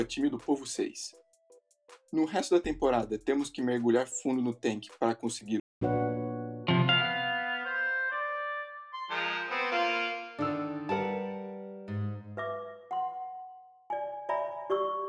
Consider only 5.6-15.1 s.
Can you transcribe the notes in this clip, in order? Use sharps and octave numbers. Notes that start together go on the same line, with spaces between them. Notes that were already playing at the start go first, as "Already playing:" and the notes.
A#2 D4 F#4 B4 C#5 F#5
C3 F3
B3 F5
C5
D5
C6
F3 G#3 A#4
B3 C4
A#3 F4
D3 D#3 D4 E6
G3 A#4 B4 F#5 A5
G#2
B4 E5 D6
F#5 C6
D5 G#5
C#5 D5 E5 G#5 A#5 B5
G4 D5 C#6 E6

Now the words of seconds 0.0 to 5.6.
time do povo 6. No resto da temporada, temos que mergulhar fundo no tank para conseguir